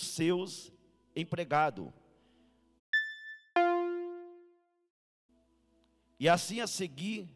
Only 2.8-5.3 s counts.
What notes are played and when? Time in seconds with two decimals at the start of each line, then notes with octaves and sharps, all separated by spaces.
2.93 A6
3.56 F4